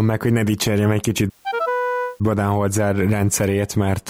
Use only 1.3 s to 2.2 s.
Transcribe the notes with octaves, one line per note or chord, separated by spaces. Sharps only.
G5
A#4
E5
B4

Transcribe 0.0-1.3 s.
meg, hogy ne dicsérjem egy kicsit